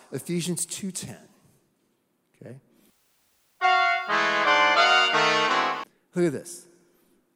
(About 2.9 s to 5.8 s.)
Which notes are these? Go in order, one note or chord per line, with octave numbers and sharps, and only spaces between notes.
F#4 F5
E3 G#3 A3
G#2 D4 D5 F#5 C6
A#3 F#4 D#5 F5 F#5
D#3 A3
G#3 B3 C4 D4 E4 F#4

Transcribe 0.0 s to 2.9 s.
Ephesians 2:10. Okay?